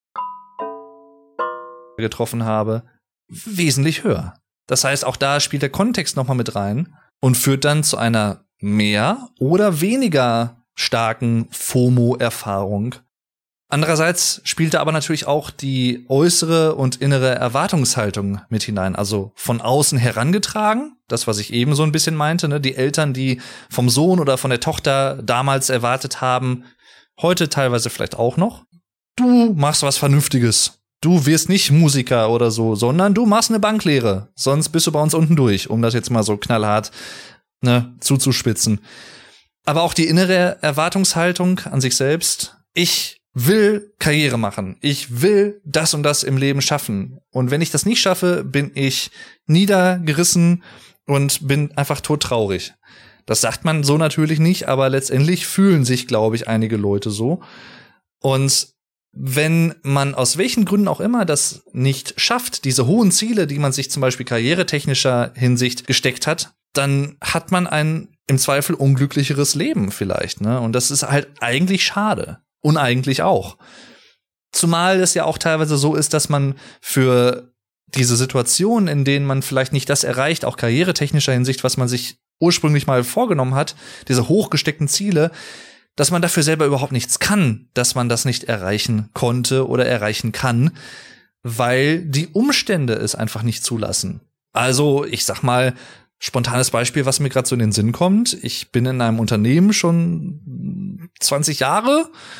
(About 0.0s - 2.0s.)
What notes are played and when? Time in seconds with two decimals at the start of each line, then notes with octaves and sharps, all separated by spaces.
0.16 B5 D#6
0.59 C#4 A4 E5 B5
1.39 F4 B4 D#5 C6 D6 D#6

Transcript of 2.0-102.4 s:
getroffen habe, wesentlich höher. Das heißt, auch da spielt der Kontext nochmal mit rein und führt dann zu einer mehr oder weniger starken FOMO-Erfahrung Andererseits spielte aber natürlich auch die äußere und innere Erwartungshaltung mit hinein, also von außen herangetragen, das, was ich eben so ein bisschen meinte, ne? die Eltern, die vom Sohn oder von der Tochter damals erwartet haben, heute teilweise vielleicht auch noch, du machst was Vernünftiges. Du wirst nicht Musiker oder so, sondern du machst eine Banklehre. Sonst bist du bei uns unten durch, um das jetzt mal so knallhart ne, zuzuspitzen. Aber auch die innere Erwartungshaltung an sich selbst. Ich will Karriere machen. Ich will das und das im Leben schaffen. Und wenn ich das nicht schaffe, bin ich niedergerissen und bin einfach todtraurig. Das sagt man so natürlich nicht, aber letztendlich fühlen sich, glaube ich, einige Leute so. Und wenn man aus welchen Gründen auch immer das nicht schafft, diese hohen Ziele, die man sich zum Beispiel karrieretechnischer Hinsicht gesteckt hat, dann hat man ein im Zweifel unglücklicheres Leben vielleicht. Ne? Und das ist halt eigentlich schade uneigentlich auch. Zumal es ja auch teilweise so ist, dass man für diese Situationen, in denen man vielleicht nicht das erreicht, auch karrieretechnischer Hinsicht, was man sich ursprünglich mal vorgenommen hat, diese hochgesteckten Ziele, dass man dafür selber überhaupt nichts kann, dass man das nicht erreichen konnte oder erreichen kann, weil die Umstände es einfach nicht zulassen. Also, ich sag mal, spontanes Beispiel, was mir gerade so in den Sinn kommt. Ich bin in einem Unternehmen schon 20 Jahre,